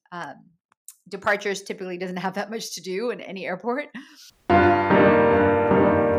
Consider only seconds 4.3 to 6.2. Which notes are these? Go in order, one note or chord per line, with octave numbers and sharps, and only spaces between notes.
G2 F4
D#3 G3 A#3
G2
D#3 G3 A#3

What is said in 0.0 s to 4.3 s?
Um, departures typically doesn't have that much to do in any airport.